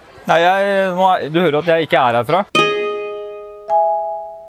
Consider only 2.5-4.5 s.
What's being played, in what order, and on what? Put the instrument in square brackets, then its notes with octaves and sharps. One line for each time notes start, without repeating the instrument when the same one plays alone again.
[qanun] G#4 D#5
[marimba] E5 G#5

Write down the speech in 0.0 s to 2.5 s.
Nei, jeg, Du hører at jeg ikke er herfra.